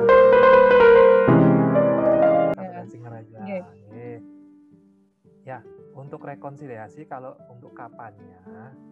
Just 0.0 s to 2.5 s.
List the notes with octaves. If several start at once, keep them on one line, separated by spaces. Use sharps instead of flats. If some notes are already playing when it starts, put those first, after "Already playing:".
Already playing: A#2 G3 A#3 A#4
C5
B4
C5
B4
B4
A#4
C5
C3 E3 G#3 C#4
D5
D#5
D5
D#5
F5